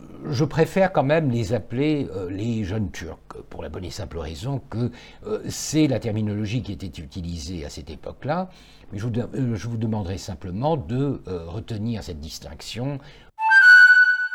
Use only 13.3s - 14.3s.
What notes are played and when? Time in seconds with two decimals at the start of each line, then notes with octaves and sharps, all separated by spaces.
13.39 A5
13.50 G6
13.61 F#6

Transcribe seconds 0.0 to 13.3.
je préfère quand même les appeler euh, les jeunes Turcs, pour la bonne et simple raison que euh, c'est la terminologie qui était utilisée à cette époque-là. Mais je vous, euh, je vous, demanderai simplement de retenir cette distinction.